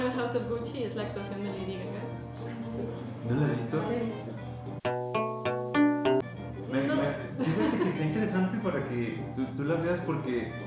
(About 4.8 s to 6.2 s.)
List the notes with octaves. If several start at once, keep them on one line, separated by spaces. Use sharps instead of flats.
B2
A3
B2
D4
C3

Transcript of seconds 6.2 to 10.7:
Me, No. me- fíjate que está interesante para que tú, tú la veas porque